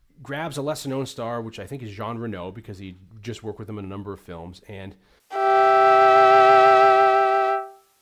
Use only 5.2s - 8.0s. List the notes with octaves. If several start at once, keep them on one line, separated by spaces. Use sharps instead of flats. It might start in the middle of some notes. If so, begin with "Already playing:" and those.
G4 E5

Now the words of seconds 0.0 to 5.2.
grabs a lesser known star, which I think is Jean Reno, because he just worked with him in a number of films, and